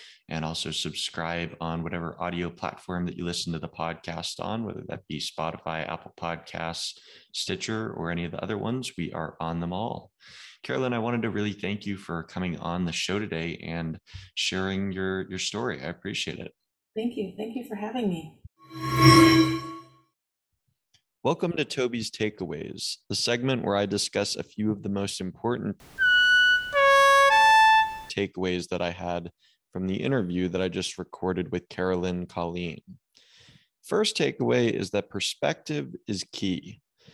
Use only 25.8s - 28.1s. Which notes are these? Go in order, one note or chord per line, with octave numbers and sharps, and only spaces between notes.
F#6
C#5
A5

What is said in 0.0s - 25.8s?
and also subscribe on whatever audio platform that you listen to the podcast on, whether that be Spotify, Apple Podcasts, Stitcher, or any of the other ones. We are on them all. Carolyn, I wanted to really thank you for coming on the show today and sharing your your story. I appreciate it. Thank you. Thank you for having me. Welcome to Toby's Takeaways, the segment where I discuss a few of the most important